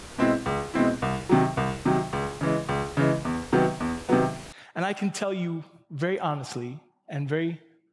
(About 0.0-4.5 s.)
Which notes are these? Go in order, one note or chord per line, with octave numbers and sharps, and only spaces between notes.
B2 G#3 C4 E4
C#2
B2 G#3 C4 E4
C2
C3 D#3 F#3
C2
C3 D#3 F#3
C#2
C#3 E3 G#3
C#2
C#3 E3 G#3
E2
C3 D#3 F#3 B3
E2
C3 D#3 F#3 B3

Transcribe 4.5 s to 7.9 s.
and I can tell you very honestly and very